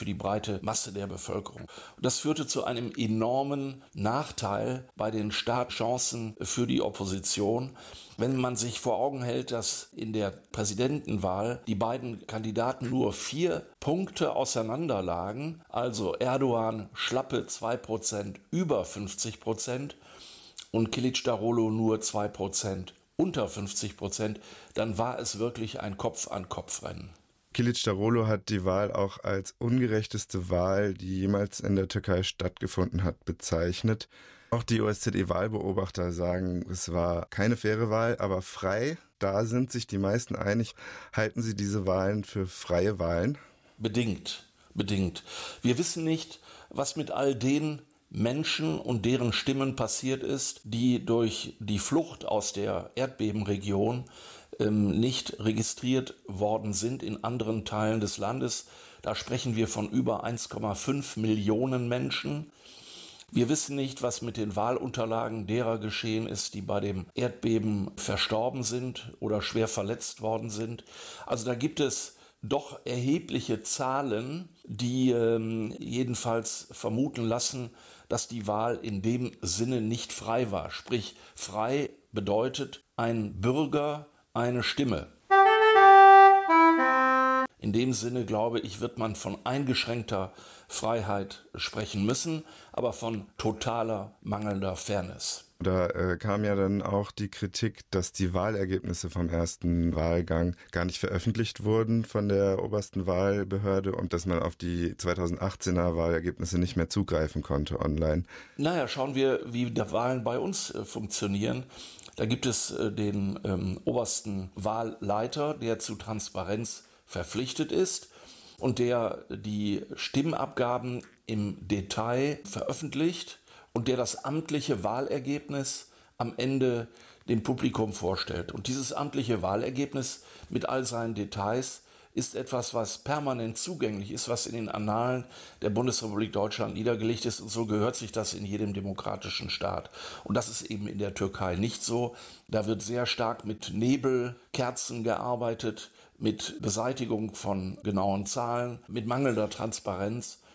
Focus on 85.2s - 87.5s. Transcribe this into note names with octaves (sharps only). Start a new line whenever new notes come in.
G4
A4
A4
G4
E4
C4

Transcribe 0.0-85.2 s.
die breite Masse der Bevölkerung. Das führte zu einem enormen Nachteil bei den Startchancen für die Opposition, wenn man sich vor Augen hält, dass in der Präsidentenwahl die beiden Kandidaten nur vier Punkte auseinander lagen, also Erdogan schlappe zwei Prozent über 50 Prozent und Kilic Darolo nur zwei Prozent unter 50 Prozent, dann war es wirklich ein Kopf-an-Kopf-Rennen. Kilic Darolo hat die Wahl auch als ungerechteste Wahl, die jemals in der Türkei stattgefunden hat, bezeichnet. Auch die OSZE-Wahlbeobachter sagen, es war keine faire Wahl, aber frei. Da sind sich die meisten einig. Halten Sie diese Wahlen für freie Wahlen? Bedingt, bedingt. Wir wissen nicht, was mit all den Menschen und deren Stimmen passiert ist, die durch die Flucht aus der Erdbebenregion ähm, nicht registriert worden sind in anderen Teilen des Landes. Da sprechen wir von über 1,5 Millionen Menschen. Wir wissen nicht, was mit den Wahlunterlagen derer geschehen ist, die bei dem Erdbeben verstorben sind oder schwer verletzt worden sind. Also da gibt es doch erhebliche Zahlen, die ähm, jedenfalls vermuten lassen, dass die Wahl in dem Sinne nicht frei war. Sprich, frei bedeutet ein Bürger eine Stimme.